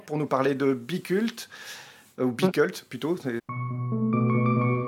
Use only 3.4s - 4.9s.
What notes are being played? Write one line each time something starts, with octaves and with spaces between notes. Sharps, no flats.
B2 C#6
B2
A3
B2 D6
C#6
B2
D6
B2
C#6